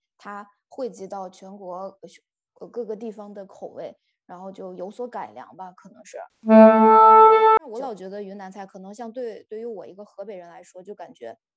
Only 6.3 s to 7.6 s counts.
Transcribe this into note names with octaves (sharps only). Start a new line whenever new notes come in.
A3
A4
A4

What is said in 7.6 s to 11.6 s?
我老觉得云南菜可能像对对于我一个河北人来说，就感觉